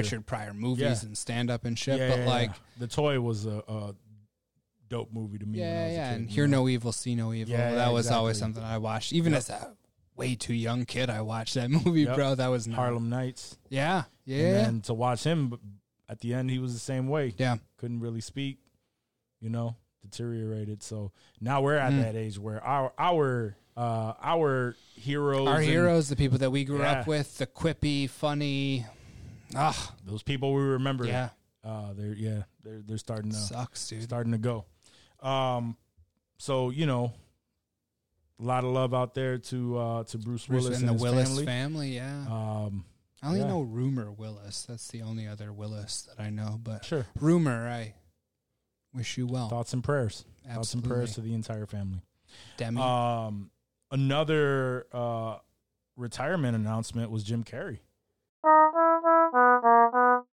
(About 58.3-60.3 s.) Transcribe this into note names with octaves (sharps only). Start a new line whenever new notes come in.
D#4
E4
E4
B3
A#3
B3